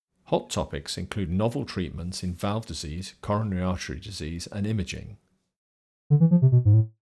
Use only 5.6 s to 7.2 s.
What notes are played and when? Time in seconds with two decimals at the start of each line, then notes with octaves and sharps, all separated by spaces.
6.10 D3
6.20 E3
6.31 F3
6.42 C3
6.52 B2
6.65 G#2
6.74 A2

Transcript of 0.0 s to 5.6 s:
Hot topics include novel treatments in valve disease, coronary artery disease, and imaging.